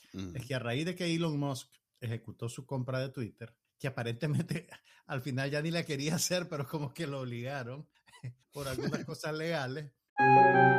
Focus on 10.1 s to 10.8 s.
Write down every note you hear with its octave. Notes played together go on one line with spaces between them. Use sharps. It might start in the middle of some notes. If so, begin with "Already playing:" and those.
C3 G#5
F#3
C3 G5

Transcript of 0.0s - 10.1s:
Ujú. es que a raíz de que Elon Musk ejecutó su compra de Twitter, que aparentemente al final ya ni la quería hacer, pero como que lo obligaron por algunas cosas legales,